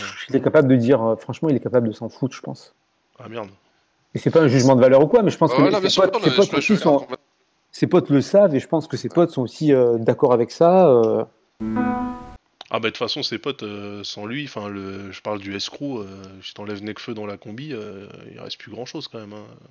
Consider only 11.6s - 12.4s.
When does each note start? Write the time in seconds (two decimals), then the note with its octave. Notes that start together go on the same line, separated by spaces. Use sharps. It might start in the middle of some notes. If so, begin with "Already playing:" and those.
Already playing: A2
11.76 B3